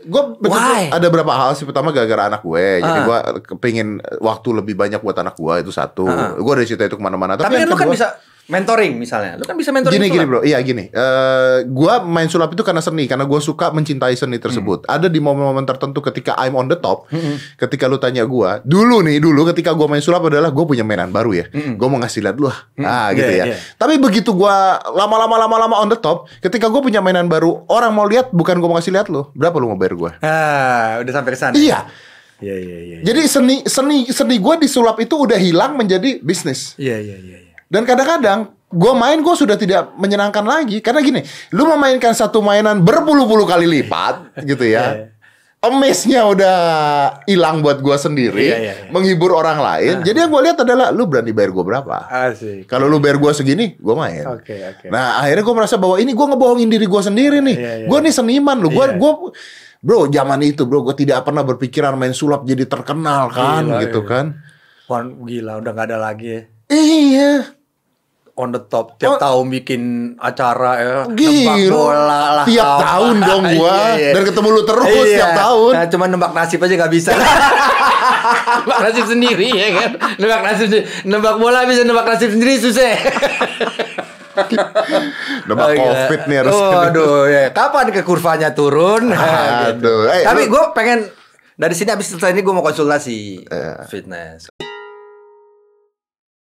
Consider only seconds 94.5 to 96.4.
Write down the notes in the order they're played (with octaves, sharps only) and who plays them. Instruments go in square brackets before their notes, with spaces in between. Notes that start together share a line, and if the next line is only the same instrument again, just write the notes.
[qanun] G#4 A#4 A#5 B5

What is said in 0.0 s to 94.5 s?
Gue Why? ada berapa hal sih pertama gara-gara anak gue jadi Ah. gue kepingin waktu lebih banyak buat anak gue itu satu Ah. gue dari cerita itu ke mana-mana Tapi, kan yang lu kan kedua- bisa mentoring misalnya. Lu kan bisa mentoring gini gini sulap. bro iya gini Eh gue main sulap itu karena seni karena gue suka mencintai seni tersebut Hmm. ada di momen-momen tertentu ketika I'm on the top ketika lu tanya gue dulu nih dulu ketika gue main sulap adalah gue punya mainan baru ya gue mau ngasih lihat lu ah ah gitu Iya, ya iya. tapi begitu gue lama-lama lama-lama on the top ketika gue punya mainan baru orang mau lihat bukan gue mau ngasih lihat lu berapa lu mau bayar gue Ah, udah sampai ke sana. iya Iya, iya, iya. Jadi seni seni seni gue di sulap itu udah hilang menjadi bisnis. Iya, iya, iya. Iya. Dan kadang-kadang gue main gue sudah tidak menyenangkan lagi karena gini, lu memainkan satu mainan berpuluh-puluh kali lipat gitu ya. Amaze-nya udah hilang buat gue sendiri, Iya, iya, iya. menghibur orang lain. Jadi yang gue lihat adalah lu berani bayar gue berapa? Asik. Kalau lu bayar gue segini, gue main. Oke, oke. Nah akhirnya gue merasa bahwa ini gue ngebohongin diri gue sendiri nih. Iya, iya, gue nih seniman lu. Gue Iya. gue bro zaman itu bro gue tidak pernah berpikiran main sulap jadi terkenal kan Gila, gitu iya. kan. Wah, gila udah nggak ada lagi ya. Iya. On the top tiap Oh. tahun bikin acara ya. Gila. bola lah. Tiap tahun dong gua. Iya, iya. Dan ketemu lu terus Iya. tiap tahun. Nah, cuma nebak nasib aja nggak bisa. nebak nasib sendiri ya kan. Nebak nasib. Nebak bola bisa nebak nasib sendiri susah. Nebak Oh, gila. covid nih harus. Oh, aduh ya. Kapan ke kurvanya turun? Aduh. Eh, Tapi gue pengen dari sini abis selesai ini gue mau konsultasi Iya. fitness.